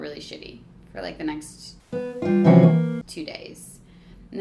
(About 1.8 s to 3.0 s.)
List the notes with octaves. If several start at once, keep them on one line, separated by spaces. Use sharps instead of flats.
B3
G3 F4
C3 E3 F3 C#4 F#4
A#3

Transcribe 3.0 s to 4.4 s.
two days. And